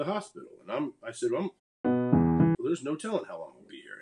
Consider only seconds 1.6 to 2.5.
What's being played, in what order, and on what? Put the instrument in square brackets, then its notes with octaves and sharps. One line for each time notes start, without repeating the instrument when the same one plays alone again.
[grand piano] B2 B3
E2 E3
E3